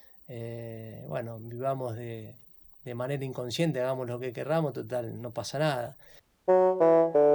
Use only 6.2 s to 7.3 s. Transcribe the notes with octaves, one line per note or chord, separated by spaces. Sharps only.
F#3
E3
D3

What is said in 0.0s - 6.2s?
Eh, bueno, vivamos de, manera inconsciente, hagamos lo que querramos, total, no pasa nada.